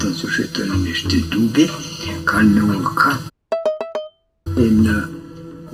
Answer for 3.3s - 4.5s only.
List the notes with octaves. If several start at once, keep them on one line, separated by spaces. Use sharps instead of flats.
E5
D#5
E5
D#5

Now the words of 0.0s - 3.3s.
în sfârșit în niște dube, care ne-au urcat